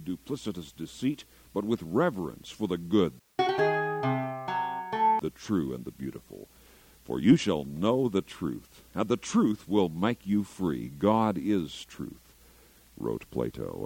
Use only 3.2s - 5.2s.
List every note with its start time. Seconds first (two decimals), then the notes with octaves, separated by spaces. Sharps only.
3.39 F#4
3.49 G4
3.58 D#3 G#4
4.03 C3
4.48 F#3
4.93 A3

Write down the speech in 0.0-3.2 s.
duplicitous deceit, but with reverence for the good,